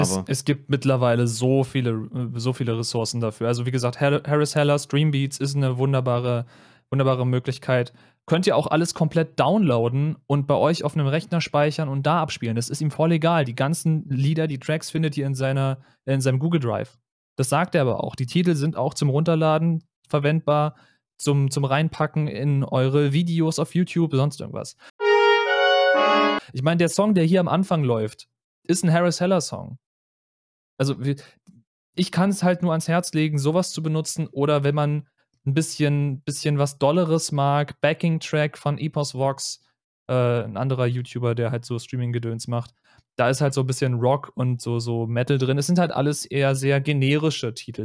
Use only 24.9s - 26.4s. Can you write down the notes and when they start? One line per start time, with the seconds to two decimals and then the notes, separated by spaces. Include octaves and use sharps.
25.01 G#4 A#4
25.46 C#5 F#5
25.94 G#3 A3 D4 E4 F#4 G#4